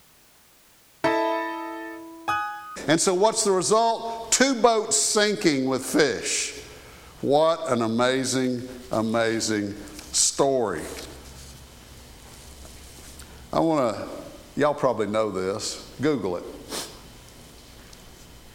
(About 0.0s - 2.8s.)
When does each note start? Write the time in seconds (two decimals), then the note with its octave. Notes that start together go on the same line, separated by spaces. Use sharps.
1.04 E4 A4 D#5 A5
2.28 G#5 D#6 F#6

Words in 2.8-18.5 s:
And so, what's the result? Two boats sinking with fish. What an amazing, amazing story. I want to, y'all probably know this, Google it.